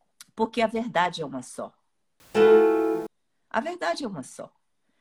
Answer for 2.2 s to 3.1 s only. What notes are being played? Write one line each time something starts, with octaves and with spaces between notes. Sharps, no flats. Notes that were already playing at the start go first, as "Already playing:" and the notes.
E3 A3 F4 F#4 A4